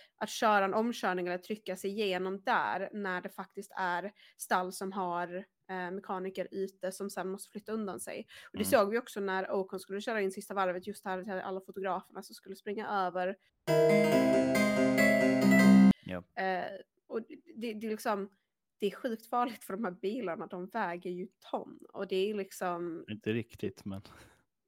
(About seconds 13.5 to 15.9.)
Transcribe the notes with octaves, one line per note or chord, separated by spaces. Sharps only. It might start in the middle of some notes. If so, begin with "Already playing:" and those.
D#3 E4
G#3
D#4
C3 E4
C3
G#3 C5 D#5
C3
G#3 C#5 E5
C3
C2 D#5
E5
C2 C5 D#5